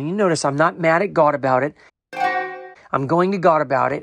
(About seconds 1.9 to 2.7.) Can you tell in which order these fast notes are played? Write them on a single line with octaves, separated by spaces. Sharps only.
C5 G5 F#5 F#4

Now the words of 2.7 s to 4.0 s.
I'm going to God about it.